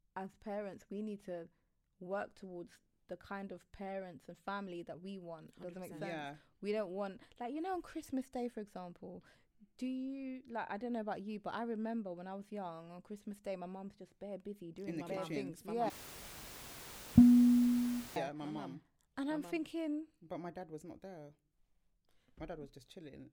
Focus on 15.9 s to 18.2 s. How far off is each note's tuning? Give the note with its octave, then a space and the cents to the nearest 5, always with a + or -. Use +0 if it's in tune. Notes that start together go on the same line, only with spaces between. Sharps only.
B3 -25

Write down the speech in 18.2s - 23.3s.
yeah, my My mum. And my I'm mum. thinking, But my dad was not there. My dad was just chilling.